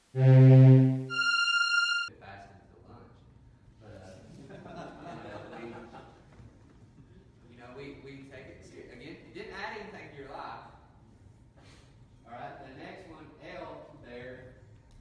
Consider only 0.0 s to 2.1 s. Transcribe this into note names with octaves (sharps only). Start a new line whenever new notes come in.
C3
F6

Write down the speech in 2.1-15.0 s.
at fasting till lunch. But, uh, you know, we, you know, we, we take it serious. Again, it didn't add anything to your life. All right, the next one, L there